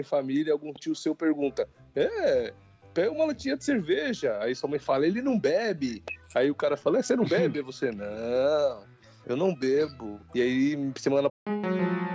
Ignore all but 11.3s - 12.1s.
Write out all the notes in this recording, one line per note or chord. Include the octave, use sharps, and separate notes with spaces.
G#3
F#3
F3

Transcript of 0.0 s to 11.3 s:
em família, algum tio seu pergunta: É, pega uma latinha de cerveja. Aí sua mãe fala: Ele não bebe. Aí o cara fala: é, Você não bebe? Você: Não. Eu não bebo. E aí, semana